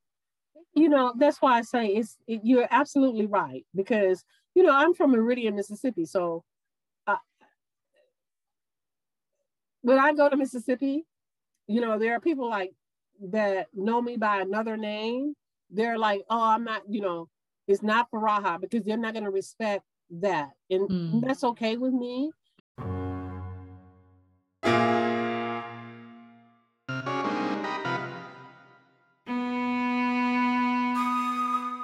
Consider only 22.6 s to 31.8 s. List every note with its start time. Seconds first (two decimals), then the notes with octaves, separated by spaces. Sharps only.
22.77 F#2
24.63 A#2 A#3 F4 G#4 E5
26.89 C3 F6
27.06 C#4 F#4 G#4 C#5 D5
27.24 G3 G#3 A#3 C4 D4 D#4
27.64 G4 D#5 A#5 B5
27.85 C3 F3 B4 F5 F#5 B5
29.26 B3
30.95 D#6